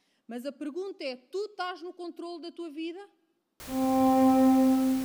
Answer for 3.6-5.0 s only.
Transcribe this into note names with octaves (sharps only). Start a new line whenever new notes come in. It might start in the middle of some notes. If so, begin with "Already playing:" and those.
C4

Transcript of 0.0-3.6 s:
Mas a pergunta é: tu estás no controle da tua vida?